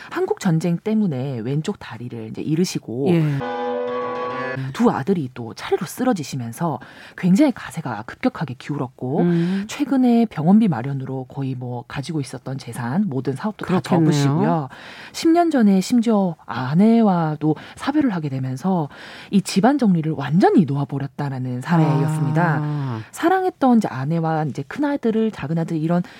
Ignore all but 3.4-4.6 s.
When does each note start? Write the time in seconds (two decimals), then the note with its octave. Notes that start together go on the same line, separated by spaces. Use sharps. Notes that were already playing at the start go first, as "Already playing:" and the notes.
Already playing: A#2 B3
3.87 B2
4.02 A2
4.15 B2
4.30 C3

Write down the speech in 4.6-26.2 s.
두 아들이 또 차례로 쓰러지시면서 굉장히 가세가 급격하게 기울었고 음. 최근에 병원비 마련으로 거의 뭐 가지고 있었던 재산 모든 사업도 그렇겠네요. 다 접으시고요. 10년 전에 심지어 아내와도 사별을 하게 되면 되면서 이 집안 정리를 완전히 놓아버렸다라는 사례였습니다. 아. 사랑했던 이제 아내와 이제 큰 아들을 작은 아들 이런